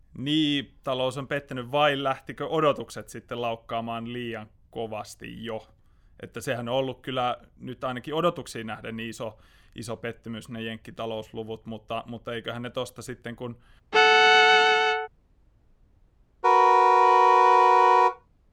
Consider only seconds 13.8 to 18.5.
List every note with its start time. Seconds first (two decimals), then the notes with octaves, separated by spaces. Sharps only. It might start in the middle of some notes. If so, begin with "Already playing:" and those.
13.93 A4 F#5
16.44 F#4 A#4 B4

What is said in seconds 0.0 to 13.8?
Niin, talous on pettänyt, vai lähtikö odotukset sitten laukkaamaan liian kovasti jo. Että sehän on ollut kyllä nyt ainakin odotuksiin nähden niin iso, iso pettymys ne jenkkitalousluvut, mutta, mutta eiköhän ne tosta sitten, kun